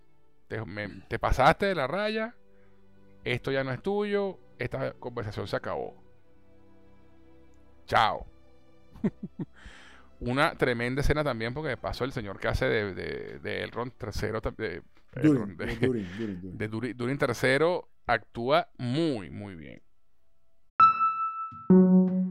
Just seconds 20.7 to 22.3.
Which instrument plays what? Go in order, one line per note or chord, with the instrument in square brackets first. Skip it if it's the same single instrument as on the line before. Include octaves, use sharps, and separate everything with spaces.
[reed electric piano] E6
F#3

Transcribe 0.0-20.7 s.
te, te pasaste de la raya, esto ya no es tuyo, esta conversación se acabó. Chao. Una tremenda escena también, porque pasó el señor que hace de, de, de Elrond III, de, Durin, de, Durin, III, actúa muy, muy bien.